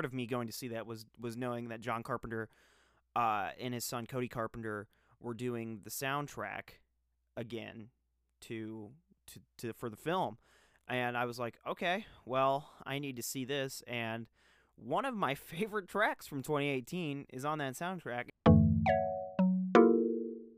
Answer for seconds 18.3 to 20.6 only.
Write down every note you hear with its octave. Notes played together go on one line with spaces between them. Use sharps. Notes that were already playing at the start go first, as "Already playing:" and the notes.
E2 G2 D3 E3 A3
C#5 E5 F#5
F#3
A#3 E4 F4 G4 A4 A#4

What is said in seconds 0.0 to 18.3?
of me going to see that was was knowing that John Carpenter uh, and his son Cody Carpenter were doing the soundtrack again to to, to for the film. And I was like okay well I need to see this. And one of my favorite tracks from 2018 is on that soundtrack.